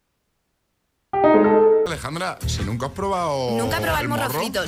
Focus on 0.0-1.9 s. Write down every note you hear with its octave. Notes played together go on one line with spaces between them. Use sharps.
G4
D#4
G#3
A4